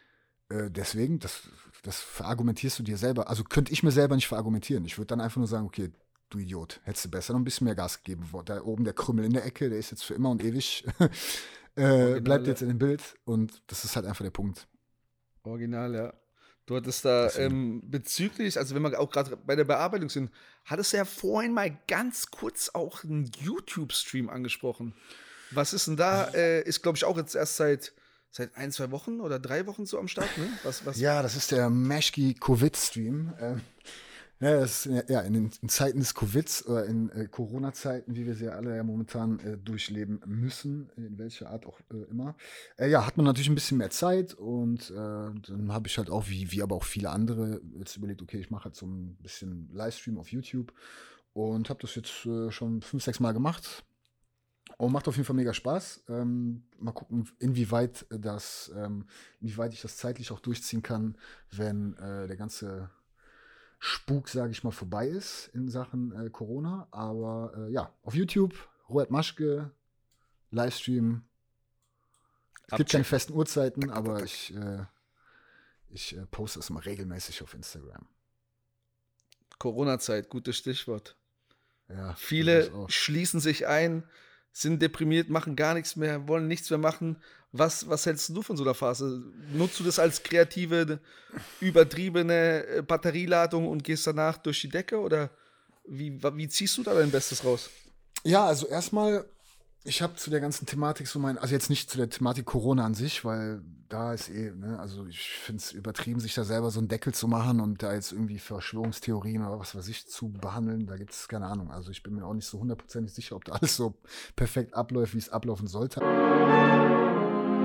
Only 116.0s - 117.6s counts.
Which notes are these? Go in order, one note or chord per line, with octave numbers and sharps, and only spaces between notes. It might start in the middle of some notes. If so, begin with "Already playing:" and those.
Already playing: D3 F#3 A#3 C#4
A4 A5
F3 G#3 C4